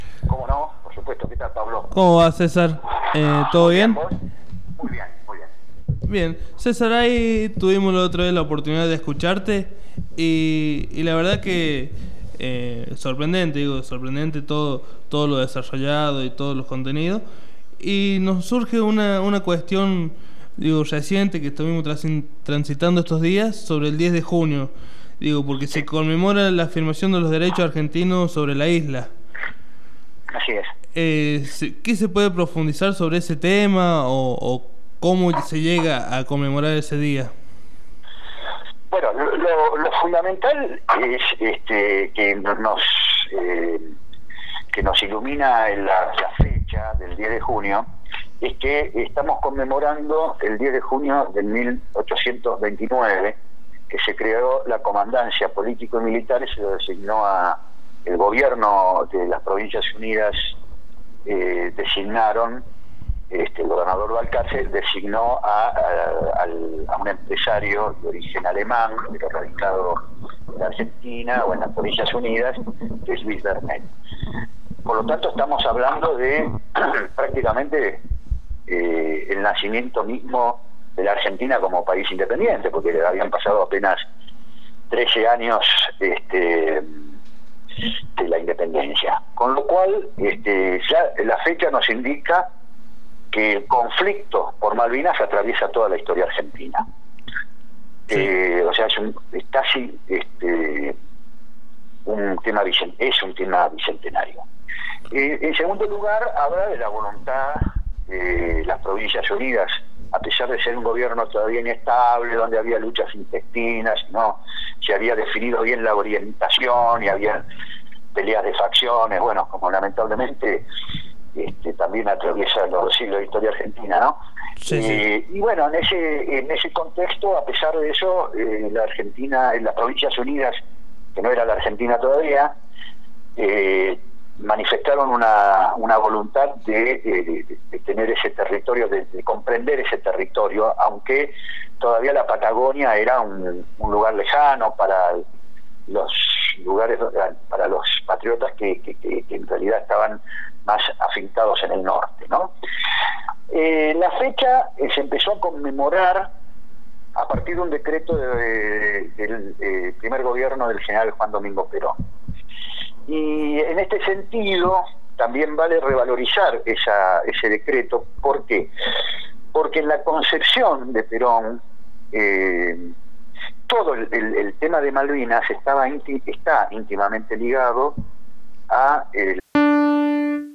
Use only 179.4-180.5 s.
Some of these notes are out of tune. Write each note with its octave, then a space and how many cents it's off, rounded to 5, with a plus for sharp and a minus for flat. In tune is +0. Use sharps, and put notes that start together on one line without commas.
D4 -5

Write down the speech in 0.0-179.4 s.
¿Cómo no? Por supuesto. ¿Qué tal, Pablo? ¿Cómo va, César? Eh, ¿Todo bien? Muy bien, muy bien. Bien. César, ahí tuvimos la otra vez la oportunidad de escucharte y, y la verdad que eh, sorprendente, digo, sorprendente todo, todo lo desarrollado y todos los contenidos. Y nos surge una, una cuestión digo, reciente que estuvimos transitando estos días sobre el 10 de junio. Digo, porque se conmemora la afirmación de los derechos argentinos sobre la isla. Así es. Eh, ¿Qué se puede profundizar sobre ese tema o, o cómo se llega a conmemorar ese día? Bueno, lo, lo- lo fundamental es este, que no- nos eh, que nos ilumina la, la del 10 de junio es que estamos conmemorando el 10 de junio del 1829 que se creó la comandancia político y militar y se lo designó a el gobierno de las Provincias Unidas eh, designaron este, el gobernador Balcarce designó a, a- un empresario de origen alemán, pero radicado en Argentina o en las Provincias Unidas, que es Luis Bernet. Por lo tanto, estamos hablando de prácticamente eh, el nacimiento mismo de la Argentina como país independiente, porque habían pasado apenas 13 años este, de la independencia. Con lo cual, este, ya la fecha nos indica que el conflicto por Malvinas atraviesa toda la historia argentina. Eh, o sea, es, un, es casi este, un tema es un tema bicentenario. Eh, en segundo lugar, habla de la voluntad de las Provincias Unidas, a pesar de ser un gobierno todavía inestable, donde había luchas intestinas, no se había definido bien la orientación y había peleas de facciones, bueno, como lamentablemente este, también atraviesa los siglos de historia argentina, ¿no? Eh, y bueno, en ese, en ese contexto, a pesar de eso, eh, la Argentina, en las Provincias Unidas, que no era la Argentina todavía, eh, manifestaron una, una voluntad de, eh, tener ese territorio, de, de comprender ese territorio, aunque todavía la Patagonia era un, lugar lejano para los lugares, para los patriotas que, en realidad estaban más afincados en el norte, ¿no? Eh, la fecha eh, se empezó a conmemorar a partir de un decreto de- del eh, primer gobierno del general Juan Domingo Perón. Y en este sentido también vale revalorizar esa, ese decreto. ¿Por qué? Porque en la concepción de Perón, eh, todo el, tema de Malvinas estaba está íntimamente ligado a,